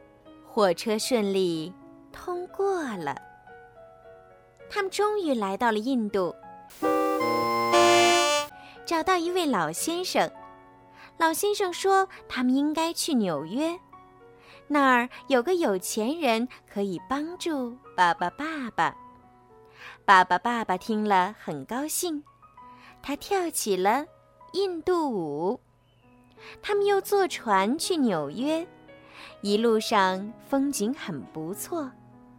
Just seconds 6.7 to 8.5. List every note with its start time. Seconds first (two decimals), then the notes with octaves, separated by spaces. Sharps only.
6.82 D#4 G4 B4 C#5
7.20 A#2 C6
7.73 D4 F4 D5